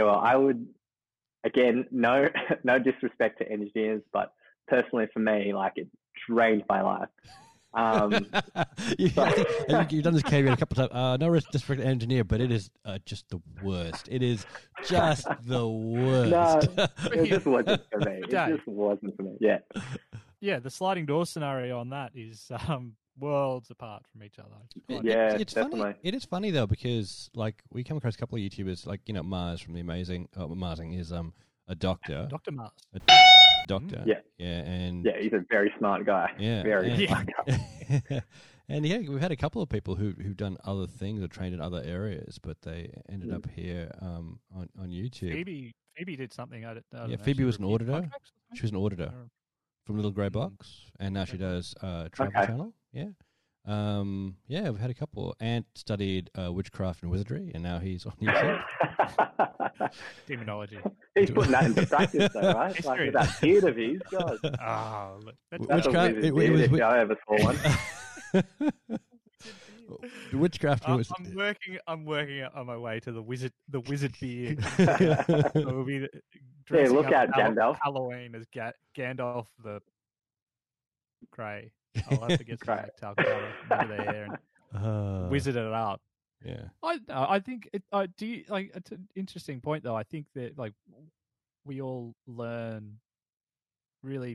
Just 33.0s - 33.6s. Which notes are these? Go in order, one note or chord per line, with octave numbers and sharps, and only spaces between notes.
F#5